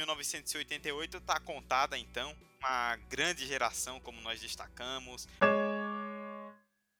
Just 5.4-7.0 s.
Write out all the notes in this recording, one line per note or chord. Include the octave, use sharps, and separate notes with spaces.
G#3 C#5 D6 G#6 E7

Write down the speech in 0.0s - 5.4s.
1988 tá contada então. Uma grande geração, como nós destacamos,